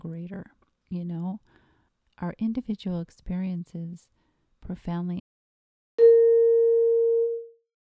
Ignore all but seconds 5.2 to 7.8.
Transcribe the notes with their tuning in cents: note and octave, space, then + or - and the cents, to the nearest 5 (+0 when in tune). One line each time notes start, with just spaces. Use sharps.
A#4 -20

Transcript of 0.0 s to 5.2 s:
greater. You know, our individual experiences profoundly